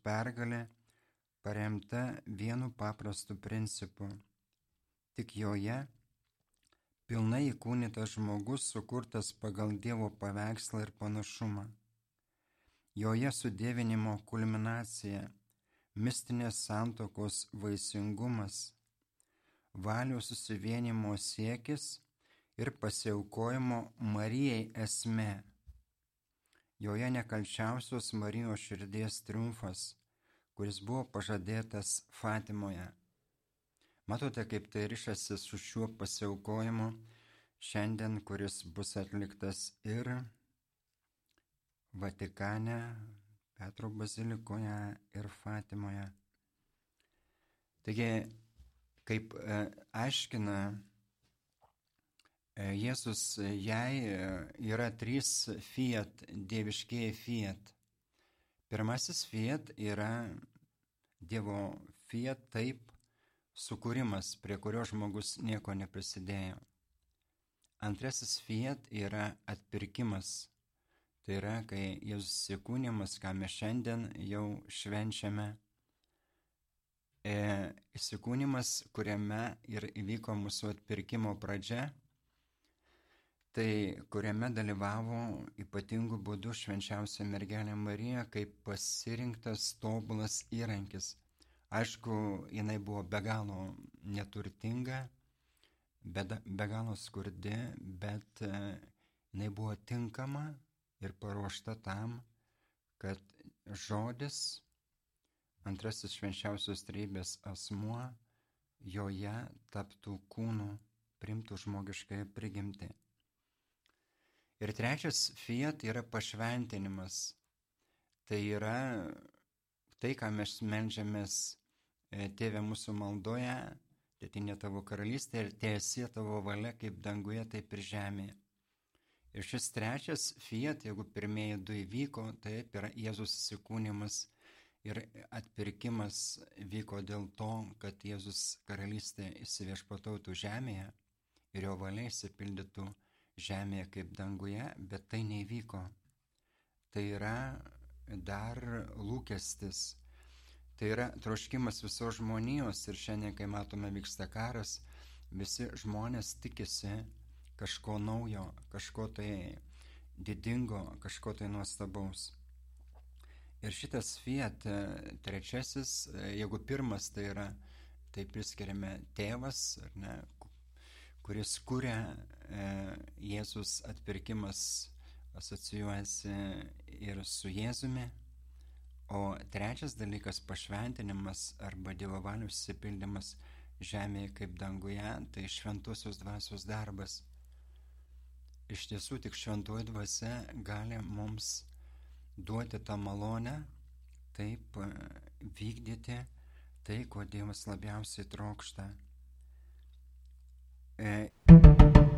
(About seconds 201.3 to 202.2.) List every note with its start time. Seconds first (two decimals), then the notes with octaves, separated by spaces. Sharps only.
201.48 E3
201.64 D3
201.79 D3
201.95 D3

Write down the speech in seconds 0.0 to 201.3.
pergalė paremta vienu paprastu principu. Tik joje pilnai įkūnytas žmogus sukurtas pagal Dievo paveikslą ir panašumą joje sudėvinimo kulminacija, mistinės santokos vaisingumas, valios susivienimo siekis ir pasiaukojimo Marijai esmė. Joje nekalčiausios Marijos širdies triumfas, kuris buvo pažadėtas Fatimoje. Matote, kaip tai ryšasi su šiuo pasiaukojimu šiandien, kuris bus atliktas ir Vatikane, Petro bazilikoje ir Fatimoje. Taigi, kaip e, aiškina e, Jėzus, jai e, yra trys fiat, dieviškieji fiat. Pirmasis fiat yra Dievo fiat taip sukūrimas, prie kurio žmogus nieko neprisidėjo. Antrasis fiat yra atpirkimas Tai yra, kai Jėzus įsikūnymas, ką mes šiandien jau švenčiame, e, įsikūnymas, kuriame ir įvyko mūsų atpirkimo pradžia, tai kuriame dalyvavo ypatingų būdų švenčiausia mergelė Marija kaip pasirinktas tobulas įrankis. Aišku, jinai buvo be galo neturtinga, be, be galo skurdi, bet e, jinai buvo tinkama ir paruošta tam, kad žodis, antrasis švenčiausios treibės asmuo, joje taptų kūnu, primtų žmogiškai prigimti. Ir trečias fiat yra pašventinimas. Tai yra tai, ką mes melžiamės e, Tėvė mūsų maldoje, tėtinė tavo karalystė ir tiesie tavo valia kaip danguje, taip ir žemėje. Ir šis trečias fiat, jeigu pirmieji du įvyko, taip yra Jėzus įsikūnymas ir atpirkimas vyko dėl to, kad Jėzus karalystė įsiviešpatautų žemėje ir jo valia įsipildytų žemėje kaip danguje, bet tai nevyko. Tai yra dar lūkestis, tai yra troškimas visos žmonijos ir šiandien, kai matome vyksta karas, visi žmonės tikisi kažko naujo, kažko tai didingo, kažko tai nuostabaus. Ir šitas fiat e, trečiasis, e, jeigu pirmas tai yra, tai priskiriame tėvas, ne, kuris kuria e, Jėzus atpirkimas asocijuojasi ir su Jėzumi. O trečias dalykas- pašventinimas arba Dievo valios įsipildymas žemėje kaip danguje- tai šventosios dvasios darbas. Iš tiesų tik šventoji dvasia gali mums duoti tą malonę, taip e, vykdyti tai, ko Dievas labiausiai trokšta. E,